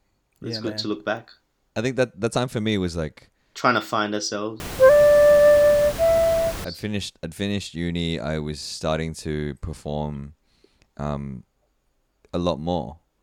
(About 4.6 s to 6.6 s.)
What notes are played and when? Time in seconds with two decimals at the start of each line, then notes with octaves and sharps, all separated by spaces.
4.80 C5
4.89 D5
5.99 E5